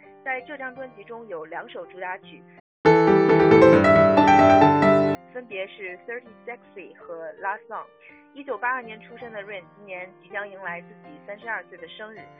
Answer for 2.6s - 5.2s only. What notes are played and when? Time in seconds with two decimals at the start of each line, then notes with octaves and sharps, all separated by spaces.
2.85 E3 A4
3.07 G3 G4
3.29 E3 A4
3.40 G4
3.51 A2 A4
3.62 C5
3.73 G2
3.84 E5
3.95 G2 E5
4.17 D4 A5
4.28 G5
4.39 G2 E5
4.50 G5
4.61 D3 A5
4.82 G3 E5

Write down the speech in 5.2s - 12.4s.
分别是《Thirty Sexy》和《Last Song》。一九八二年出生的 Rain 今年即将迎来自己三十二岁的生日，